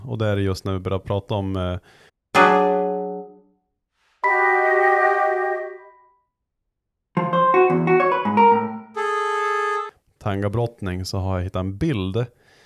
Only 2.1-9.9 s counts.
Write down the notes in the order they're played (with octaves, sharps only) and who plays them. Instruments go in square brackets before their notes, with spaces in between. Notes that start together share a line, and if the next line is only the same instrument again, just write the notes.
[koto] F#3 D4 G#4 B4
[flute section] F#4 G4 D#5 [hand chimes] B5 B6
[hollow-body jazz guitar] F3
C5
F#4
E2
F#4
C#5
B4
G#2
A#4
A2
[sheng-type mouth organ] G#4 A4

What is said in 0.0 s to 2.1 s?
Och det är just när vi börjar prata om eh,